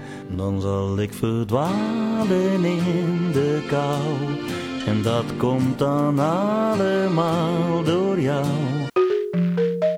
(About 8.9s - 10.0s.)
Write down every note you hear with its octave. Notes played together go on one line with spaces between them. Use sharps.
F#4
G#4
F3
A#4
D#5